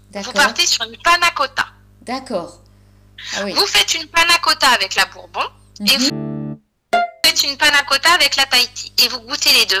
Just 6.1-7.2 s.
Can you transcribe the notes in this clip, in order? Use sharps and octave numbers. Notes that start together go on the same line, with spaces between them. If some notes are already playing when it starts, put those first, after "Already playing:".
Already playing: D2 D3 A3 E4 G4
F5